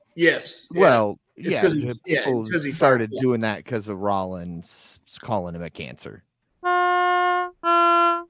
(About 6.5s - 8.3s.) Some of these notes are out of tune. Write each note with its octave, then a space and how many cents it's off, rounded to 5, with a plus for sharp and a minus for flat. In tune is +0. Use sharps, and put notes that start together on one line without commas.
F4 +40
F4 -40